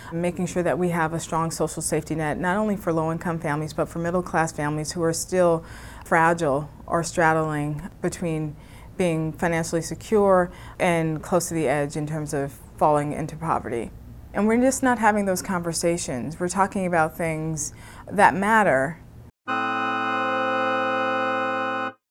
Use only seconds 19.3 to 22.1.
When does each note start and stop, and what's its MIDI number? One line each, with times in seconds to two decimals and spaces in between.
19.48 21.88 45
19.48 21.88 60
19.48 21.88 72
19.48 21.88 87
19.48 21.88 90